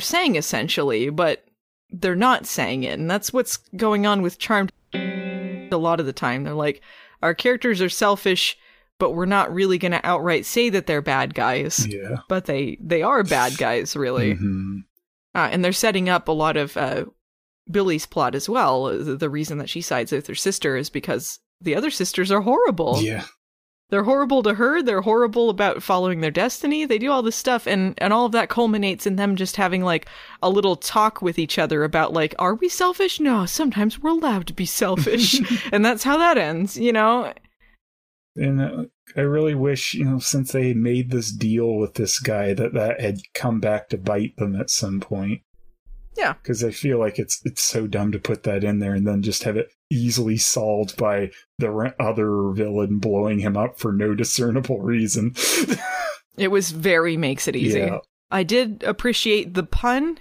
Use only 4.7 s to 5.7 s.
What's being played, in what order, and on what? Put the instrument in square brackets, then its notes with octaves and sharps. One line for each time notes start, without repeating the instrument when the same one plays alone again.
[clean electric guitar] F#3 G3 C4